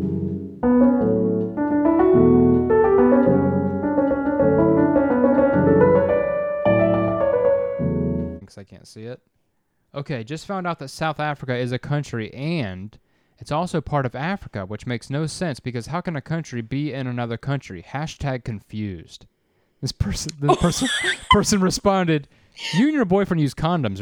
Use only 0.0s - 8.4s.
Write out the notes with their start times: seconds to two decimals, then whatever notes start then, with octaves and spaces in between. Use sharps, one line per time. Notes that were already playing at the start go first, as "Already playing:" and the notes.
Already playing: F#2 C#3 E3 G3
0.63 B3
0.81 C#4
1.00 A2 F#3 A3
1.57 D4
1.71 D4
1.85 E4
1.99 F#4
2.13 E2 B2 A3
2.70 A4
2.84 G4
2.98 B3
3.12 C#4
3.26 F#2 C#3 G3 C#4
3.83 D4
3.98 C#4
4.11 C#4
4.25 D4
4.39 F#2 D3 A3 C#4
4.58 E4
4.77 D4
4.96 C#4
5.10 B3
5.24 C#4
5.32 D4
5.38 C#4
5.53 F#2 C#3 E3 G3 D4
5.66 A4
5.81 B4
5.95 C#5
6.09 D5
6.65 A2 F#3 A3 D5
6.79 E5
6.94 D5
7.08 D5
7.20 C#5
7.33 B4
7.45 C#5
7.79 E2 C#3 F#3 A3